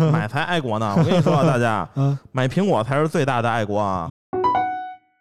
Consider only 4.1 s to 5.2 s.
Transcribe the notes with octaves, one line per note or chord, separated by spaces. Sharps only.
F#4
B5
F#5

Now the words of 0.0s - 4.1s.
买才爱国呢！我跟你说啊，大家 嗯买苹果才是最大的爱国啊！